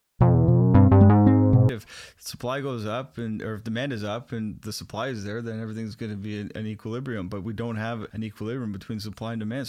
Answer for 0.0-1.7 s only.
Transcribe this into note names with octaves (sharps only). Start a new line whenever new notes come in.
F2 B2
E2
F2 B2
F#2
G2 C4
G2
G#3
G#2
C4
B2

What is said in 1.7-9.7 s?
If supply goes up and or if demand is up and the supply is there, then everything's going to be in an equilibrium. But we don't have an equilibrium between supply and demand.